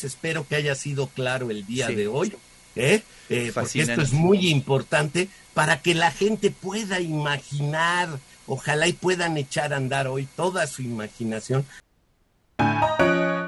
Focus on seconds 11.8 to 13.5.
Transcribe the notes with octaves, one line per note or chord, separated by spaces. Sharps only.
A2 D3 G#5 G6
D#5 A#5
F3 C#4 C#5 D#5 F#6 D7